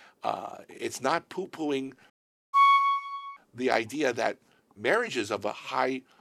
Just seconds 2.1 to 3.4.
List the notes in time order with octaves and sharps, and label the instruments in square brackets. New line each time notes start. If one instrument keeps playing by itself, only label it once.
[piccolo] C#6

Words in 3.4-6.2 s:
the idea that marriage is of a high